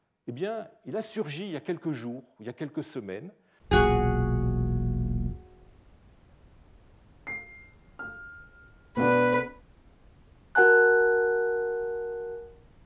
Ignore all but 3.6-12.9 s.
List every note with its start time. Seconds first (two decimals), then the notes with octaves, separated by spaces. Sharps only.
3.71 E1 B1 A#2 F#4 G#4
7.27 C7
7.99 F6
8.97 B2 B3 D4 B4
10.55 F#4 A#4 F#5 G#5 A5 F#6